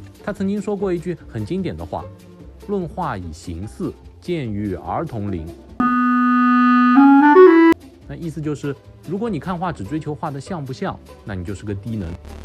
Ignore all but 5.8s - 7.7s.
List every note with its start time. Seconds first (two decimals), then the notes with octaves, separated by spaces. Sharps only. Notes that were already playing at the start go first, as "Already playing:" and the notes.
Already playing: B3
6.96 C#4
7.21 D4
7.35 F#4
7.47 E4